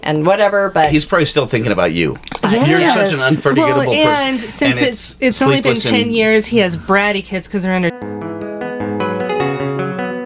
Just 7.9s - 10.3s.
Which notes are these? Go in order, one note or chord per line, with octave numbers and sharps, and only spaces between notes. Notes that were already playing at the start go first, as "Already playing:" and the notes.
Already playing: B3
G#2
E3
G#3
B3
G#2
F#3 B4
B3
G#4
C#3 F#4
C#3
F#3
B3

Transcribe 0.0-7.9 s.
and whatever. But He's probably still thinking about you. You're such an unforgettable Well, and person. since it's it's only been ten and- years, he has bratty kids because they're under